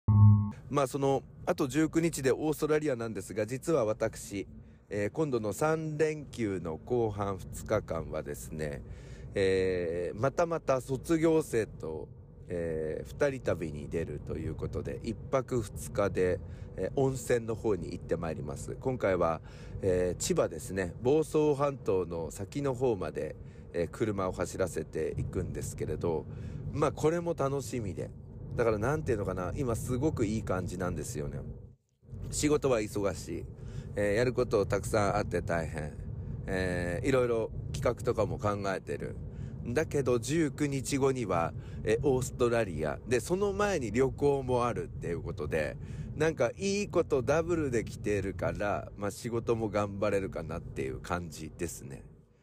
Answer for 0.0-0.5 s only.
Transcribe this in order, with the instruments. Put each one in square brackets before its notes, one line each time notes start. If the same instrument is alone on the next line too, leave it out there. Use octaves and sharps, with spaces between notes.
[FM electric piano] G#2